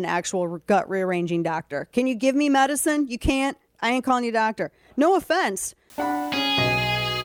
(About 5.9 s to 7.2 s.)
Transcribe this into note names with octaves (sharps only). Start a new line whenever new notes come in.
D4 F#5 B5
C#4 G#4
B1 D#5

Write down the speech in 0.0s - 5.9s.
an actual gut rearranging doctor. Can you give me medicine? You can't. I ain't calling you doctor. No offense.